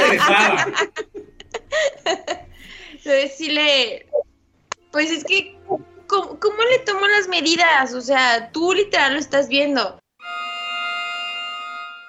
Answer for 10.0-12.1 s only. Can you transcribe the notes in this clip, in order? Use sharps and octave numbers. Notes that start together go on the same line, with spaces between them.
F5 D#6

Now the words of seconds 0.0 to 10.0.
interesada. Entonces sí le... Pues es que, ¿cómo, cómo le tomo las medidas? O sea, tú literal lo estás viendo.